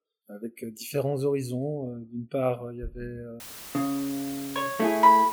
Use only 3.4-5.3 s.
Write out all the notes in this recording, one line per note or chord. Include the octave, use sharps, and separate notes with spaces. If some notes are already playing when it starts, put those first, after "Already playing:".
C#3
C#5
A3 E4 G#4
B5